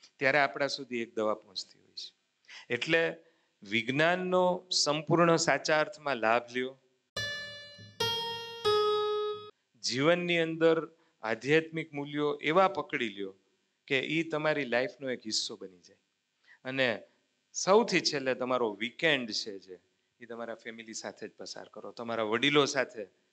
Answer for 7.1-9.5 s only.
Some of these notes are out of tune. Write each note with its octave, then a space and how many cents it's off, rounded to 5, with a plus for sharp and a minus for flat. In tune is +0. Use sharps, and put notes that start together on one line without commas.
D5 -20
A#4 -10
G#4 +20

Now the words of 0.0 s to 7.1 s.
ત્યારે આપણા સુધી એક દવા પહોંચતી હોય છે. એટલે વિજ્ઞાનનો સંપૂર્ણ સાચા અર્થમાં લાભ લ્યો,